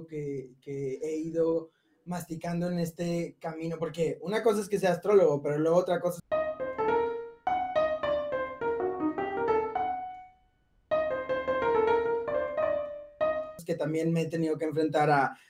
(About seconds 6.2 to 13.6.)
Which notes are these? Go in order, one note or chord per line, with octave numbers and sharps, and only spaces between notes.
D#5
C5
A4
A#4
F#5
D#5
D5
C5
A#4
F#4
D#4
G4
A#4
A4
F#5
D#5
C5
C5
C5
A#4
A4
A#4
A#4
D5
C5
D#5
D5
D#5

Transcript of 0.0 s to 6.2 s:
que, que he ido masticando en este camino, porque una cosa es que sea astrólogo, pero luego otra cosa